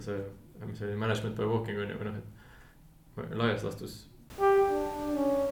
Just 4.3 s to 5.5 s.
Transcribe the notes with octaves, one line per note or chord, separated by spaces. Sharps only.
G4
D4
C#4